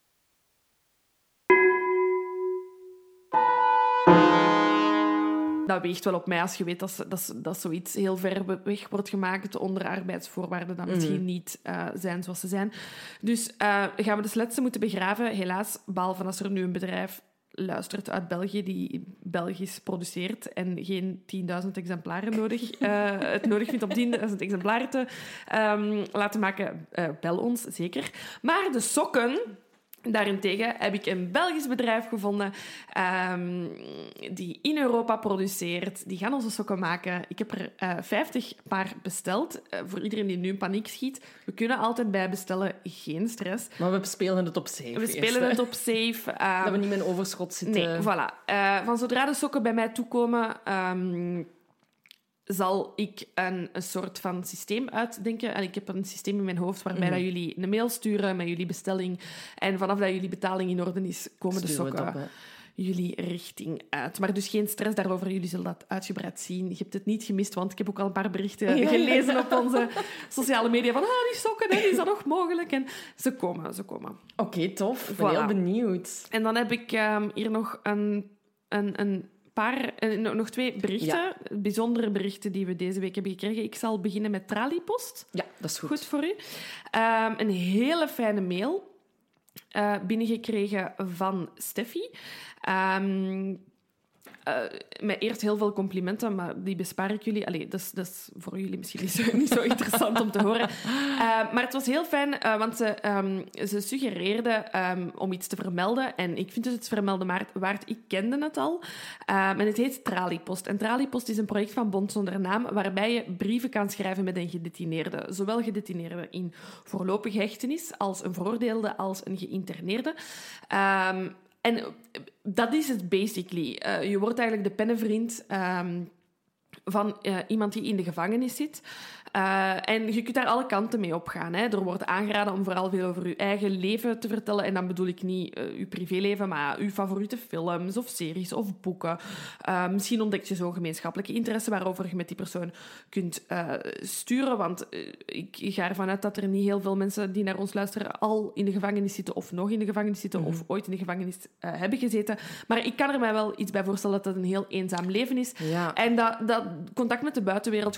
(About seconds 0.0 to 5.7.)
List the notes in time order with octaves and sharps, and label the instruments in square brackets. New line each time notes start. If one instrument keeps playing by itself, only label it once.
[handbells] F#4
[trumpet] B4 [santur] A5 A#5
[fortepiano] F3 [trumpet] G#3 [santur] D#4 B4 D#5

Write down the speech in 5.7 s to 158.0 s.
dat weegt wel op mij als je weet dat, dat, dat zoiets heel ver weg wordt gemaakt onder arbeidsvoorwaarden dan misschien niet eh, zijn zoals ze zijn. Dus eh, gaan we de sletsen moeten begraven, helaas. Behalve als er nu een bedrijf luistert uit België die Belgisch produceert en geen 10.000 exemplaren nodig, eh, het nodig vindt om 10.000 exemplaren te ehm, laten maken, eh, bel ons, zeker. Maar de sokken... Daarentegen heb ik een Belgisch bedrijf gevonden ehm, die in Europa produceert. Die gaan onze sokken maken. Ik heb er eh 50 paar besteld. Eh, voor iedereen die nu in paniek schiet. We kunnen altijd bijbestellen, geen stress. Maar we spelen het op safe. We eerst, spelen hè. het op safe. ehm, Dat we niet met een overschot zitten. Nee, voilà. Eh, van zodra de sokken bij mij toekomen, ehm, zal ik een, een soort van systeem uitdenken. En ik heb een systeem in mijn hoofd waarbij Mhm. dat jullie een mail sturen met jullie bestelling. En vanaf dat jullie betaling in orde is, komen de Sturen sokken op, jullie richting uit. Maar dus geen stress daarover. Jullie zullen dat uitgebreid zien. Je hebt het niet gemist, want ik heb ook al een paar berichten Ja. gelezen op onze sociale media van ah, die sokken, hè, is dat nog mogelijk? En ze komen, ze komen. Oké, tof. Ik ben Voilà. heel benieuwd. En dan heb ik ehm, hier nog een, een, een paar, eh, no- nog twee berichten. Ja. Bijzondere berichten die we deze week hebben gekregen. Ik zal beginnen met Traliepost. Ja, dat is goed. Goed voor u. Ehm, een hele fijne mail eh, binnengekregen van Steffi. Ehm, eh, met eerst heel veel complimenten, maar die bespaar ik jullie. Allee, dat is, voor jullie misschien niet zo, interessant om te horen. Eh, maar het was heel fijn, eh, want ze, ehm, ze suggereerde ehm, om iets te vermelden. En ik vind het het vermelden waard. Ik kende het al. En het heet Traliepost. En Traliepost is een project van Bond Zonder Naam, waarbij je brieven kan schrijven met een gedetineerde. Zowel gedetineerde in voorlopige hechtenis, als een veroordeelde, als een geïnterneerde. Ehm, en dat is het basically. Eh, je wordt eigenlijk de pennenvriend ehm, van uh, iemand die in de gevangenis zit. Uh, en je kunt daar alle kanten mee opgaan. Hè. Er wordt aangeraden om vooral veel over je eigen leven te vertellen. En dan bedoel ik niet uh, uw privéleven, maar uw favoriete films of series of boeken. misschien ontdek je zo'n gemeenschappelijke interesse waarover je met die persoon kunt sturen. Want ik ga ervan uit dat er niet heel veel mensen die naar ons luisteren al in de gevangenis zitten of nog in de gevangenis zitten of ooit in de gevangenis hebben gezeten. Maar ik kan er mij wel iets bij voorstellen dat het een heel eenzaam leven is. Ja. En dat, dat contact met de buitenwereld